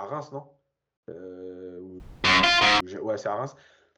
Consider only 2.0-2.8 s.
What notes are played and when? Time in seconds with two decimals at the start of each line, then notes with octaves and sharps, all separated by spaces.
2.25 F#2
2.44 F4
2.62 G#2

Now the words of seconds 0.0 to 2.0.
À Reims, non? Euh,